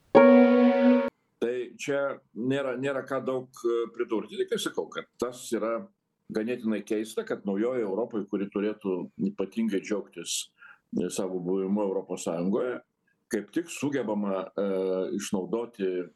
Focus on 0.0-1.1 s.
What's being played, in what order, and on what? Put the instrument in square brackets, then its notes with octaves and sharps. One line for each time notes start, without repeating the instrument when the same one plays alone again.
[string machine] B3 [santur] A#4 C#5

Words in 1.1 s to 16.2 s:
tai čia nėra nėra ką daug pridurti. Tiktai sakau kad tas yra ganėtinai keista kad naujojoj europoj kuri turėtų ypatingai džiaugtis savo buvimu europos sąjungoje kaip tik sugebama išnaudoti